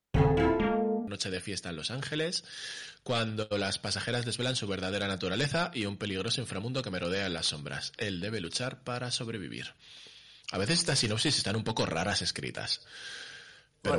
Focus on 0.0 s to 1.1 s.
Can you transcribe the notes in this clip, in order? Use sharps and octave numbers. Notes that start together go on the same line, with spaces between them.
D#1 D#2 C#3 C4 G#4 A4 B4
E4 F4 A4
G#3 A#3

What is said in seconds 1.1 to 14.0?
noche de fiesta en Los Ángeles, cuando las pasajeras desvelan su verdadera naturaleza y un peligroso inframundo que merodea en las sombras. Él debe luchar para sobrevivir. A veces estas sinopsis están un poco raras escritas. Pero